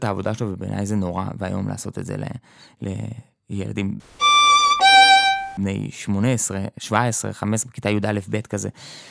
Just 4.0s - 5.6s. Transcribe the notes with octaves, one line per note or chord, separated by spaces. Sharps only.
D6
G5